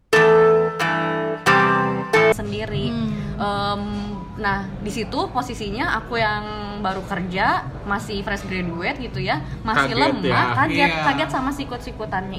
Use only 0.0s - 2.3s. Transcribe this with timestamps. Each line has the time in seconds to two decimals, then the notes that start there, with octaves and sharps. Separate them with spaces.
0.13 C3 A3 A4
0.16 E2
0.79 G2 E3 A3
1.46 E2 C3 G3 C4 G4
2.13 A2 E3 A3 A4